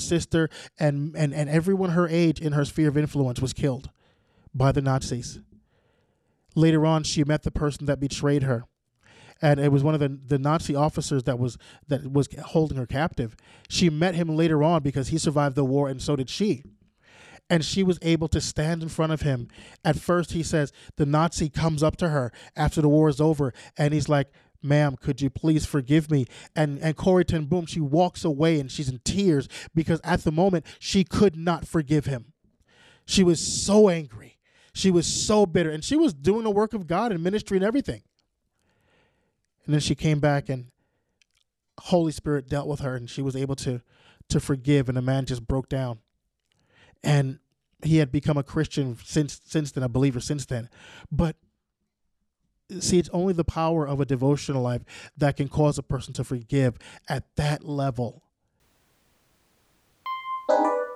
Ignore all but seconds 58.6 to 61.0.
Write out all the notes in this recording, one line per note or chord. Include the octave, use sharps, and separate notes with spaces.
C6
C4 D4 D#4 G#4 B4
B4 D5